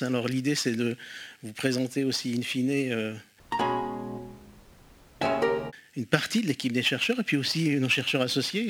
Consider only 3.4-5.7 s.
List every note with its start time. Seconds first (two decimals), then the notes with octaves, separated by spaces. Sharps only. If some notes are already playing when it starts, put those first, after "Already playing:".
3.52 A#5
3.59 B2 G#3 C#4 G#5 B5
5.21 D#2 C#3 G#3 C#4 E5 G#5
5.42 G4 A#4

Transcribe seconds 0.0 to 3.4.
Alors l'idée, c'est de vous présenter aussi in fine